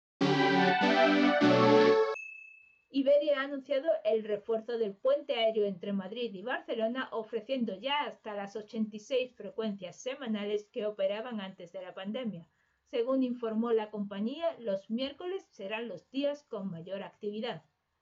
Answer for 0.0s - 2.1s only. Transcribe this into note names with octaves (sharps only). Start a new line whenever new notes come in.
D3 F#3 C#4 G4 G5 B5
F#5 A5
G3 B3 D4 E5 G5
D5 F#5
B2 F#3 A3 D4 A4 C#5